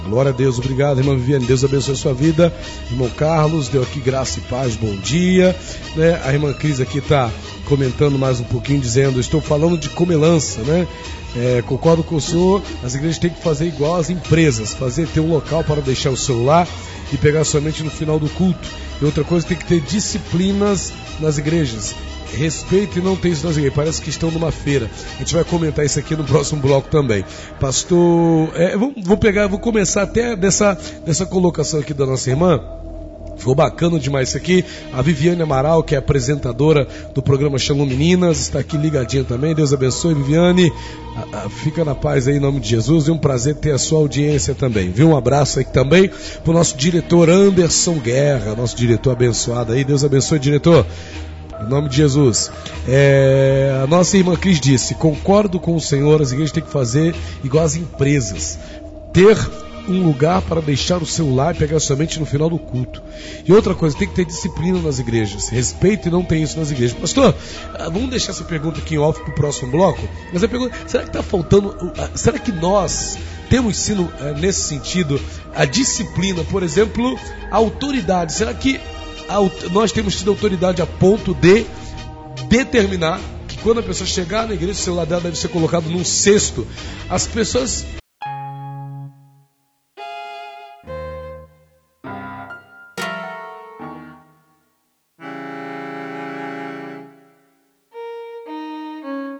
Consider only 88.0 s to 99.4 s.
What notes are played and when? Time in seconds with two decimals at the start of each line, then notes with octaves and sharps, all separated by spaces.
88.22 C#3 G#5
89.96 G#4 F5
90.83 D#2 C5
92.04 C#2 G2 C3
92.50 F6
92.98 F3 G3 A3 F4 A4 A#4
93.23 F#5
93.79 E2 D#3 C#6
95.21 C#3 E3 G3
97.93 A#4
98.47 D#4
99.04 C#4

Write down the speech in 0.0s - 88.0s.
Glória a Deus, obrigado, irmã Viviane. Deus abençoe a sua vida. Irmão Carlos, deu aqui graça e paz, bom dia. Né? A irmã Cris aqui está comentando mais um pouquinho, dizendo: estou falando de comelança, né? É, concordo com o senhor, as igrejas têm que fazer igual as empresas, fazer ter um local para deixar o celular e pegar somente no final do culto. E outra coisa, tem que ter disciplinas nas igrejas. Respeito e não tem isso nas igrejas. Parece que estão numa feira. A gente vai comentar isso aqui no próximo bloco também. Pastor, é, vou, vou pegar, vou começar até dessa, dessa colocação aqui da nossa irmã. Ficou bacana demais isso aqui. A Viviane Amaral, que é apresentadora do programa Shalom Meninas, está aqui ligadinha também. Deus abençoe, Viviane. Fica na paz aí em nome de Jesus. É um prazer ter a sua audiência também. Viu? Um abraço aí também para o nosso diretor Anderson Guerra, nosso diretor abençoado aí. Deus abençoe, diretor. Em nome de Jesus. É, a nossa irmã Cris disse: concordo com o Senhor, as igrejas têm que fazer igual as empresas. Ter um lugar para deixar o celular e pegar somente no final do culto. E outra coisa, tem que ter disciplina nas igrejas. Respeito e não tem isso nas igrejas. Pastor, ah, vamos deixar essa pergunta aqui em off para o próximo bloco? Mas a pergunta, será que está faltando, ah, será que nós temos ensino eh, nesse sentido? A disciplina, por exemplo, a autoridade. Será que nós temos tido autoridade a ponto de determinar quando a pessoa chegar na igreja, o celular dela deve ser colocado num cesto. As pessoas